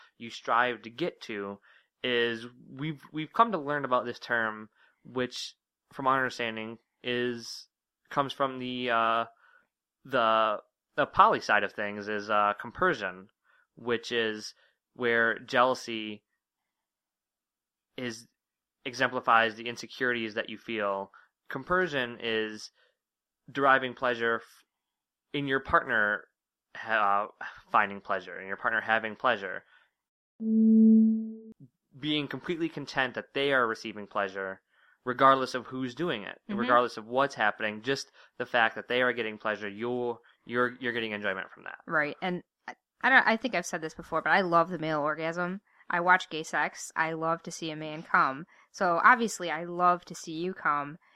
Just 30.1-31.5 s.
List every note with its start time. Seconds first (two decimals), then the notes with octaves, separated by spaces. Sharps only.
30.41 A3